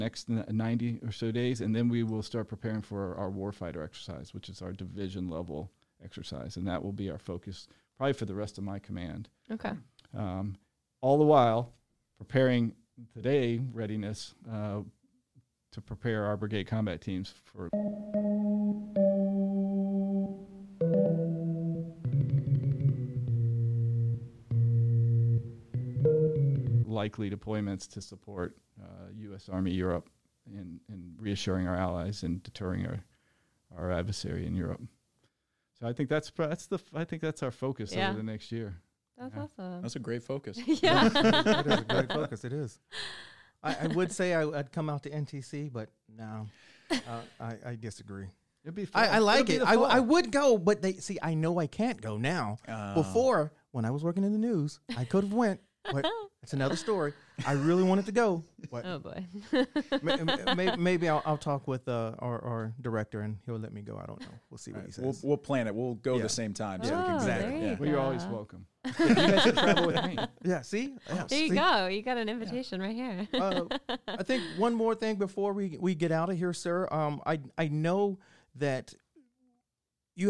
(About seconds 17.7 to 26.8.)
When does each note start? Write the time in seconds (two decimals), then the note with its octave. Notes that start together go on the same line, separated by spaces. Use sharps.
17.73 G#3
18.14 G#3
18.96 G3
20.81 E3
20.94 G3
21.06 E3
22.05 B2
22.13 C#3
22.21 B2
22.30 C#3
22.38 B2
22.47 C#3
22.55 B2
22.63 C#3
22.72 B2
22.81 C#3
22.89 B2
23.28 A#2
24.51 A#2
25.74 B2
26.00 C#3
26.05 D#3
26.36 C#3
26.56 B2
26.67 A#2